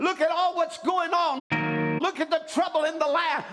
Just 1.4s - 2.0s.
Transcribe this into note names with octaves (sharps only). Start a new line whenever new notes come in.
D#3 F#3 A#3 A#4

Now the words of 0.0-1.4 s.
Look at all what's going on.